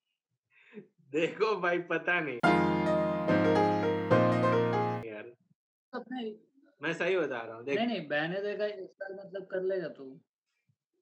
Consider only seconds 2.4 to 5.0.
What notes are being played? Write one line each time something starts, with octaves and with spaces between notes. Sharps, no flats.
F2 D#3 G#3 F4 F5
D#5
G#2 F3 C4 D#4
A#4
G#4
A#4
A#2 F3 C4 D#4 C5
D#5
C5
A#4
G#4